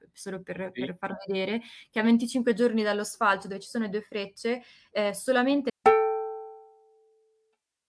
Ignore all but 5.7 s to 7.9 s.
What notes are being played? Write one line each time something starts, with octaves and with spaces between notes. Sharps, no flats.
A4 G5